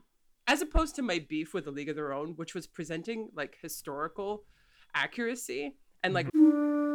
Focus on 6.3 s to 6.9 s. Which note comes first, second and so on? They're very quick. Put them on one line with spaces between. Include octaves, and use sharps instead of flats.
D#4 E4 D4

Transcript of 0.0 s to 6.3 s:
As opposed to my beef with A League of Their Own, which was presenting like historical accuracy and like mm-hmm.